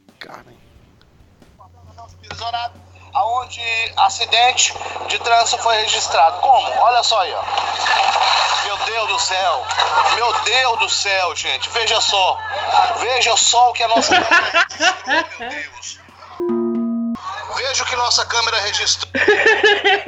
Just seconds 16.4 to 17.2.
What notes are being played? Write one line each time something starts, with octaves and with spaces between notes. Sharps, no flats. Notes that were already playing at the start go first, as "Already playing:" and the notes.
Already playing: F4
A#3
A#3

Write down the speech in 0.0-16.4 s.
cara. Aonde acidente de trânsito foi registrado. Como? Olha só aí, ó. Meu Deus do céu. Meu Deus do céu, gente. Veja só. Veja só o que a nossa câmera registrou, meu Deus.